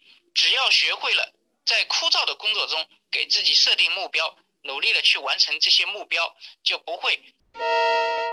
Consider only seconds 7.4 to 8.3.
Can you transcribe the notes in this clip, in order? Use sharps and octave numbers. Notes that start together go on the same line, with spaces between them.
A#4 E5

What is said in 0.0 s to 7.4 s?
只要学会了在枯燥的工作中给自己设定目标，努力的去完成这些目标，就不会